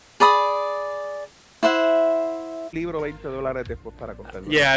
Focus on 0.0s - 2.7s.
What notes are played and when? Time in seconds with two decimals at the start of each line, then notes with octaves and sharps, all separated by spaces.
0.20 G#4 D5 B5 D#6
1.63 E4 C5 E5 F#5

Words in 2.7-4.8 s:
libro 20 dólares después para contarlo. Ya,